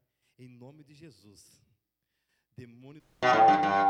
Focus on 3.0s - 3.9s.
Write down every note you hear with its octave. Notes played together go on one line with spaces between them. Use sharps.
B2
A2
G2
G2